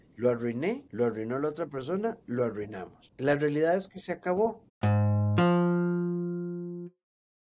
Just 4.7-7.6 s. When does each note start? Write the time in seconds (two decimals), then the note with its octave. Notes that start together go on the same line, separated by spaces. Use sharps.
4.83 G#2
5.38 F3